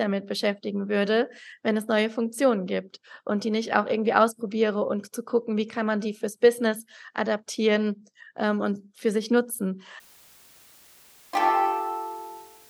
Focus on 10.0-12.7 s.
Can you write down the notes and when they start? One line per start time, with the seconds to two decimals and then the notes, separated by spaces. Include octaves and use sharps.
11.33 F4 G4 A4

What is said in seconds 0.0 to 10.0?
damit beschäftigen würde, wenn es neue Funktionen gibt und die nicht auch irgendwie ausprobiere und zu gucken, wie kann man die fürs Business adaptieren ähm, und für sich nutzen.